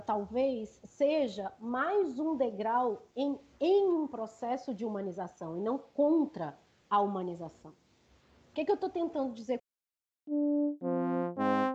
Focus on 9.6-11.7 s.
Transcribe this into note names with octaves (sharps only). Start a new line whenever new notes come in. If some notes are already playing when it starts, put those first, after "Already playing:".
D4
F3 C4
G#2 C4